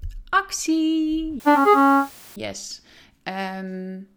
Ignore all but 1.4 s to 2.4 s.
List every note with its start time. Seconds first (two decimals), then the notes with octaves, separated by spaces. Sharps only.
1.46 D4
1.56 C#4
1.66 G#4
1.75 C#4